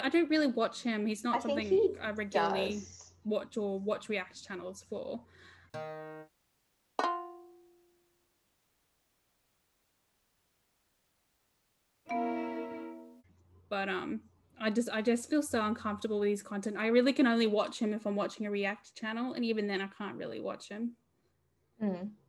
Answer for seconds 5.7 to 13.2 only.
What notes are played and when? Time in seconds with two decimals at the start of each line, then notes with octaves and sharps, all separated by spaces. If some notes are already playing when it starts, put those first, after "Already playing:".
5.74 D#3
6.99 F4 F#4
12.09 B3 C#4 E4 A#4 F5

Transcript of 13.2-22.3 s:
But um, I just I just feel so uncomfortable with his content. I really can only watch him if I'm watching a react channel, and even then, I can't really watch him. Mm.